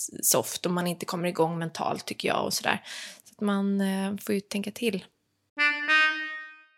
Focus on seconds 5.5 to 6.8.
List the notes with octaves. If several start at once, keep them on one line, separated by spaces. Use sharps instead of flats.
D4
D#4